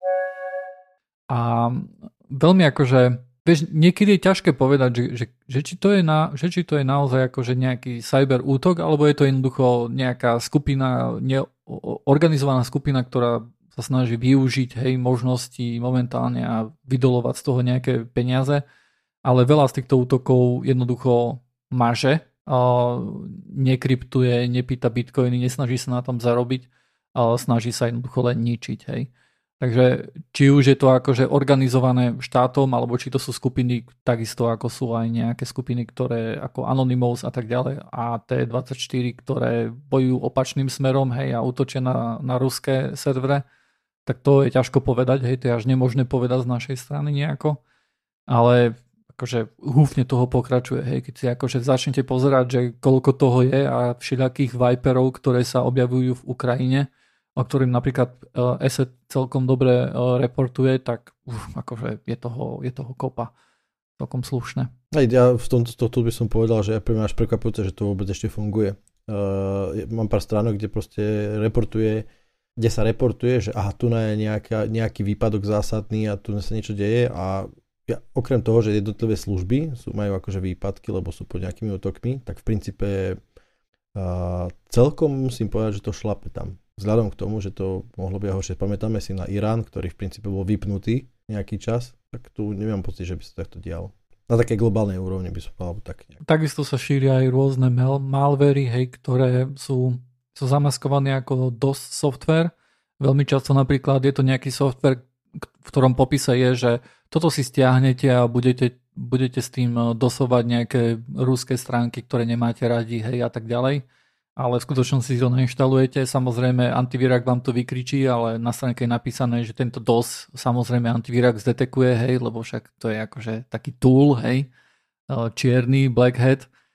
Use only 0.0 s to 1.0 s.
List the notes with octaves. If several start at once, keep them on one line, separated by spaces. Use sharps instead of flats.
C#5 F#5